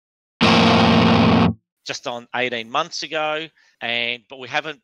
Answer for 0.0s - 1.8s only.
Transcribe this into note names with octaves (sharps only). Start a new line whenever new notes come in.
F2 A2 A#3 C4